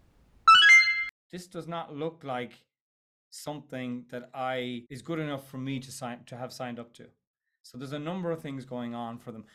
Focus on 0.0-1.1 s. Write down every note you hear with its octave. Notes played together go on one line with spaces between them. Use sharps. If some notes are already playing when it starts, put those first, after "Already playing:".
E6
F#6
G#6
C7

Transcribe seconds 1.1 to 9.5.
this does not look like something that I is good enough for me to sign to have signed up to. So there's a number of things going on for them.